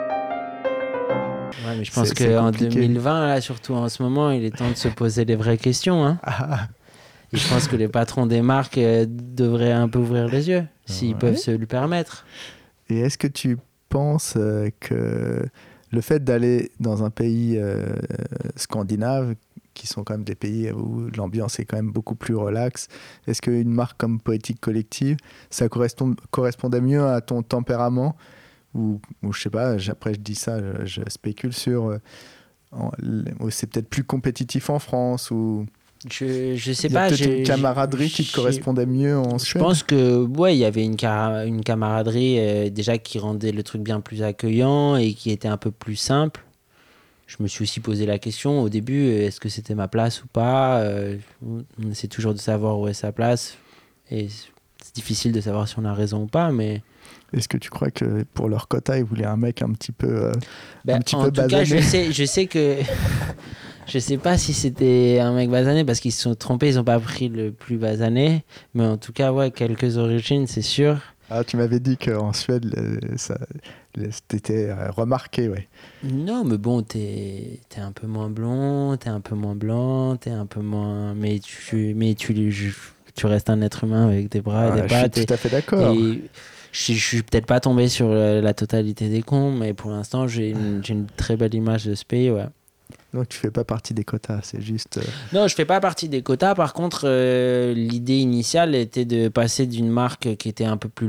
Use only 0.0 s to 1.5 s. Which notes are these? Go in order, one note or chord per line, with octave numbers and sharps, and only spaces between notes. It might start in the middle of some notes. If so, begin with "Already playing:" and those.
Already playing: C3 D#5
G5
F5
C5
C5
B4
C2 B2 G3 C5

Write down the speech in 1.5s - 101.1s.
Ouais, mais je pense qu'en compliqué. 2020, là, surtout en ce moment, il est temps de se poser les vraies questions. Hein. Ah, je pense que les patrons des marques euh, devraient un peu ouvrir les yeux, s'ils Ouais. peuvent se le permettre. Et est-ce que tu penses euh, que le fait d'aller dans un pays euh, scandinave, qui sont quand même des pays où l'ambiance est quand même beaucoup plus relaxe, est-ce qu'une marque comme Poétique Collective, ça correspond, correspondait mieux à ton tempérament ou, ou je sais pas, après je dis ça, je, je spécule sur... euh, c'est peut-être plus compétitif en France ou Je, je sais il y a pas. peut-être une camaraderie qui te correspondait mieux en Je Suède pense que ouais, il y avait une camaraderie euh, déjà qui rendait le truc bien plus accueillant et qui était un peu plus simple. Je me suis aussi posé la question au début, est-ce que c'était ma place ou pas Euh, On essaie toujours de savoir où est sa place et c'est difficile de savoir si on a raison ou pas, mais Est-ce que tu crois que pour leur quota, ils voulaient un mec un petit peu... euh, Ben, petit en peu tout cas, je basané. sais, je sais que je sais pas si c'était un mec basané parce qu'ils se sont trompés, ils ont pas pris le plus basané, mais en tout cas, ouais, quelques origines, c'est sûr. Ah, tu m'avais dit qu'en Suède, ça, c'était euh, remarqué, ouais. Non, mais bon, t'es es un peu moins blond, t'es un peu moins blanc, t'es un peu moins. Mais tu, mais tu, tu restes un être humain avec des bras et Ah, des je suis pattes. tout à fait d'accord. et je, je suis peut-être pas tombé sur la, la totalité des cons, mais pour l'instant, j'ai une, j'ai une très belle image de ce pays, ouais. Donc tu fais pas partie des quotas, c'est juste... euh, Non, je fais pas partie des quotas. Par contre, euh, l'idée initiale était de passer d'une marque qui était un peu plus